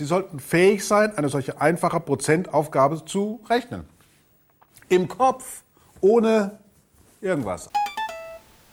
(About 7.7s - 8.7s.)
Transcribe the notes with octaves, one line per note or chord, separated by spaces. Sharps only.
G#5
D6
A5
E5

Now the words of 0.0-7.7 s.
Sie sollten fähig sein, eine solche einfache Prozentaufgabe zu rechnen. Im Kopf, ohne irgendwas.